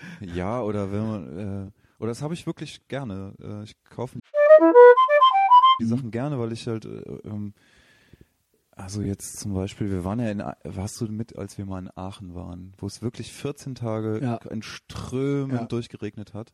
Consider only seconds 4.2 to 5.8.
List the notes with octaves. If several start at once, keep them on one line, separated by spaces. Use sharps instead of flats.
D5
D#5
E4
B4
C6
D5
C6
G5
B5
C6